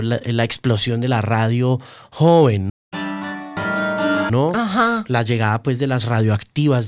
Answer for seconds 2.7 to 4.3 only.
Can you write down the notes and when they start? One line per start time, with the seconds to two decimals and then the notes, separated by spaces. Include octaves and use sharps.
2.93 G3 D4 D5 E5 G5
3.21 F#4 D5
3.57 A2 G3 A#4 D#5 B5
3.76 D#4
3.98 D4 D#4 A#4
4.14 C#4 D#4 E4 G#4 A#4